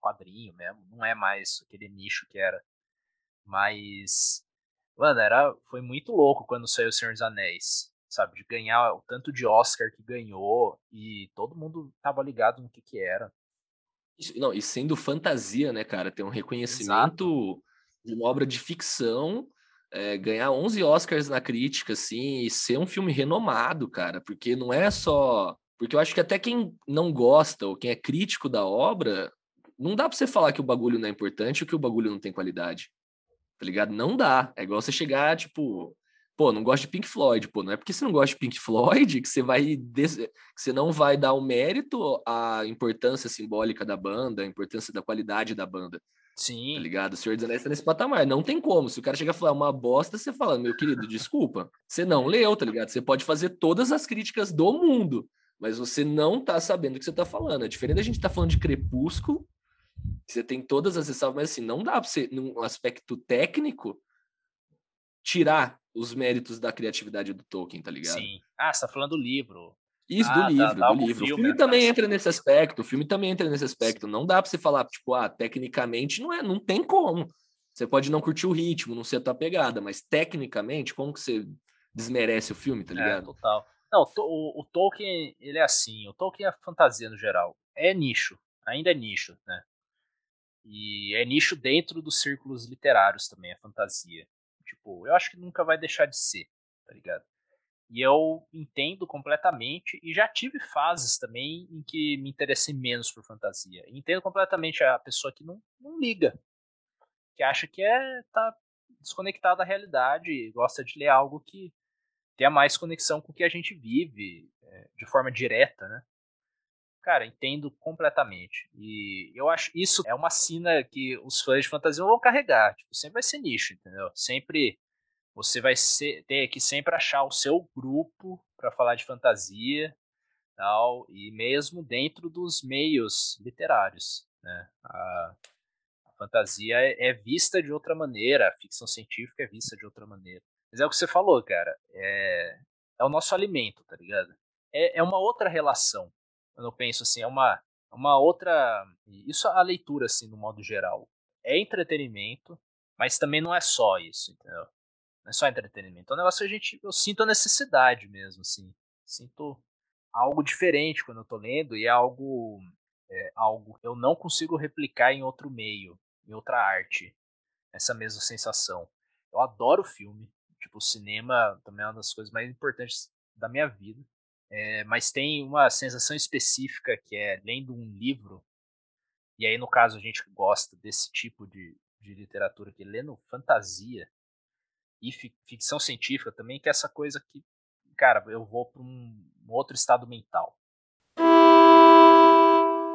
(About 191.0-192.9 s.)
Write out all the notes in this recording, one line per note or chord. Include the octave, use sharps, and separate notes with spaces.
E4 G4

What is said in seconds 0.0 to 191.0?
Quadrinho mesmo. Não é mais aquele nicho que era. Mas. Mano, era, foi muito louco quando saiu o Senhor dos Anéis. Sabe? De ganhar o tanto de Oscar que ganhou. E todo mundo tava ligado no que que era. Isso, não, e sendo fantasia, né, cara? Ter um reconhecimento Exato. de uma obra de ficção, é, ganhar 11 Oscars na crítica, assim, e ser um filme renomado, cara, porque não é só. Porque eu acho que até quem não gosta ou quem é crítico da obra, não dá pra você falar que o bagulho não é importante ou que o bagulho não tem qualidade. Tá ligado? Não dá. É igual você chegar, tipo, pô, não gosto de Pink Floyd, pô, não é porque você não gosta de Pink Floyd que você vai des... que você não vai dar o mérito à importância simbólica da banda, a importância da qualidade da banda. Sim. Tá ligado? O Senhor dos Anéis tá nesse patamar. Não tem como. Se o cara chegar a falar uma bosta, você fala, meu querido, desculpa. Você não leu, tá ligado? Você pode fazer todas as críticas do mundo, mas você não tá sabendo o que você tá falando. É diferente da gente tá falando de Crepúsculo, você tem todas as ressalvas, mas assim, não dá pra você, num aspecto técnico, tirar os méritos da criatividade do Tolkien, tá ligado? Sim. Ah, você tá falando do livro. Isso, ah, do livro, do livro. Filme, o filme né? também entra nesse aspecto, o filme também entra nesse aspecto. Não dá pra você falar, tipo, ah, tecnicamente não é, não tem como. Você pode não curtir o ritmo, não ser a tua pegada, mas tecnicamente, como que você desmerece o filme, tá é, ligado? É, total. Não, o, o Tolkien, ele é assim, o Tolkien é fantasia no geral. É nicho, ainda é nicho, né? E é nicho dentro dos círculos literários também, é fantasia. Tipo, eu acho que nunca vai deixar de ser, tá ligado? E eu entendo completamente, e já tive fases também em que me interessei menos por fantasia. Entendo completamente a pessoa que não, não liga, que acha que é tá desconectada da realidade, gosta de ler algo que tenha mais conexão com o que a gente vive é, de forma direta, né? Cara, entendo completamente. E eu acho isso é uma sina que os fãs de fantasia vão carregar. Tipo, sempre vai ser nicho, entendeu? Sempre você vai ser, ter que sempre achar o seu grupo para falar de fantasia, tal, e mesmo dentro dos meios literários, né? A, a fantasia é, é, vista de outra maneira, a ficção científica é vista de outra maneira. Mas é o que você falou, cara. É, é o nosso alimento, tá ligado? É, é uma outra relação quando eu penso assim, é uma, uma outra. Isso a leitura, assim, no modo geral. É entretenimento, mas também não é só isso, entendeu? Não é só entretenimento. É um negócio que a gente. Eu sinto a necessidade mesmo, assim. Sinto algo diferente quando eu tô lendo e é algo. É algo eu não consigo replicar em outro meio, em outra arte. Essa mesma sensação. Eu adoro filme. Tipo, o cinema também é uma das coisas mais importantes da minha vida. É, mas tem uma sensação específica que é lendo um livro, e aí no caso a gente gosta desse tipo de, de literatura que lendo fantasia e ficção científica também, que é essa coisa que, cara, eu vou para um, um, outro estado mental.